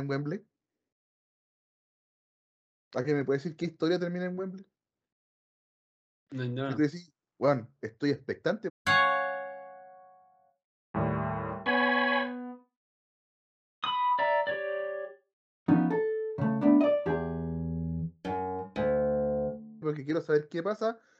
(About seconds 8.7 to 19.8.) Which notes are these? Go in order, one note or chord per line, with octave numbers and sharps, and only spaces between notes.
C#5 F5 F#5 G#5
D#2 A2 G3
B3 C#5 G#5 B5
B5 D#6
D5 E5 A#5
G4 C#5 D5
F3 B3 C#4 D#4
A4
C#3 A3
A3 B3 D4
D5 D#5
E2 G4 G#4
F#2
D2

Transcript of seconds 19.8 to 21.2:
porque quiero saber qué pasa